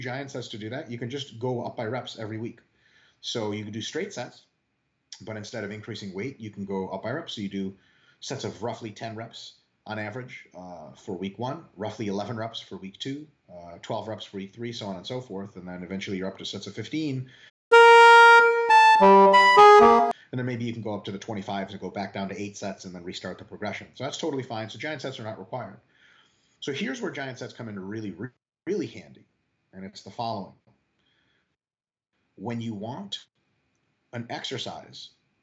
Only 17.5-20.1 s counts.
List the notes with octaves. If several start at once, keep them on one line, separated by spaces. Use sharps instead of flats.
A#4
A5
G3
B5
G#4
A#3